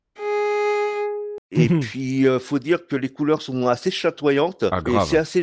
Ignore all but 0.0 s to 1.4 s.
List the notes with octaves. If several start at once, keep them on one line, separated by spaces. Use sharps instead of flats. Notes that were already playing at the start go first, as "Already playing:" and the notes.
G#4